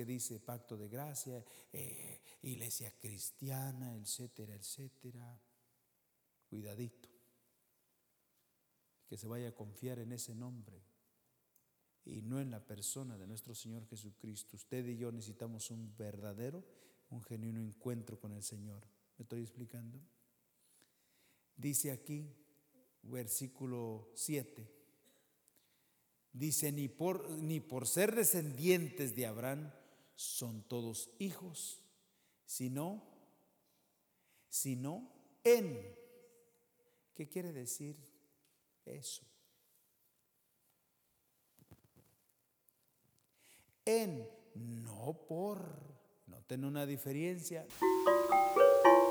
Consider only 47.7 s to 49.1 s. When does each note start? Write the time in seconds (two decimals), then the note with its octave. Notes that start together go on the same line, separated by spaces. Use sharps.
47.82 E4 F#4
48.06 F4 D5 C6 D#6
48.29 G5 D#6 E6
48.56 G#4 A#4 B4 C#5
48.84 E4 F4 C#5 G#5 C6 C#6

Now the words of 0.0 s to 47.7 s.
dice pacto de gracia, eh, iglesia cristiana, etcétera, etcétera. Cuidadito. Que se vaya a confiar en ese nombre y no en la persona de nuestro Señor Jesucristo. Usted y yo necesitamos un verdadero, un genuino encuentro con el Señor. ¿Me estoy explicando? Dice aquí, versículo 7 Dice, ni por, ni por ser descendientes de Abraham son todos hijos, sino, sino en. ¿Qué quiere decir eso? En, no por. No tiene una diferencia,